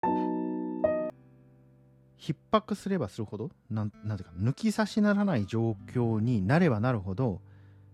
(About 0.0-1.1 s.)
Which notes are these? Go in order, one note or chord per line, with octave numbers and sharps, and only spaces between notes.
F#3 B3 D#4 A5
D#5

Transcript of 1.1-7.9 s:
逼迫すればするほど、なん、なんていうか、抜き差しならない状況になればなるほど、